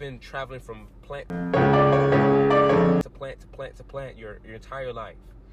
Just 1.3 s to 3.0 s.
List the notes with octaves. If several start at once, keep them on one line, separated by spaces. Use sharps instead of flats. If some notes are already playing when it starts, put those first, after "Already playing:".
Already playing: F2
C#2 C#3 C#5
D5
C#5
C#2 C#3 C#5
D5
F2 D3 C#5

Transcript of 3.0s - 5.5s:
to plant to plant to plant your your entire life?